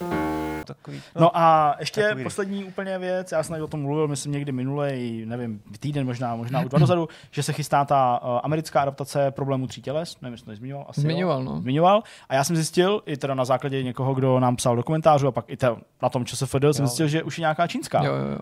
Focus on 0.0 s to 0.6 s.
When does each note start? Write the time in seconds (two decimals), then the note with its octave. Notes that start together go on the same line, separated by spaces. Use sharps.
0.01 F3
0.11 D#2 D#3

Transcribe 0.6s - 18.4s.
Takový, No a ještě poslední úplně věc, já jsem o tom mluvil, myslím někdy minulý, nevím, týden možná, možná už dva dozadu, že se chystá ta uh, americká adaptace problému tří těles, nevím, jestli to nezmiňoval, asi Zmiňoval, no. Zmiňoval. A já jsem zjistil, i teda na základě někoho, kdo nám psal do komentářů a pak i ta, na tom ČSFD, jsem zjistil, že už je nějaká čínská. Jo, jo, jo.